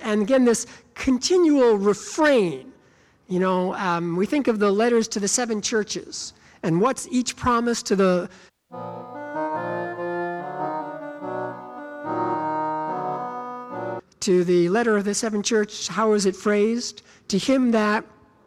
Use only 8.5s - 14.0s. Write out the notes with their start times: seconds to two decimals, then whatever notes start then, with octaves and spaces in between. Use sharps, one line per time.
8.72 A#2 F3 B3
8.93 B3
9.14 D4
9.34 D#3 D#4
9.55 A#2 F3 F4
9.96 F3 F4
10.38 D3 F#3 D4
10.59 D#3 D#4
10.80 D4
11.01 D4
11.21 B2 F#3 D4
11.49 B3
11.76 D4
12.04 A#2 D#3 F#3 D#4
12.87 D3 F#3 B3
13.70 A#2 F#3 D4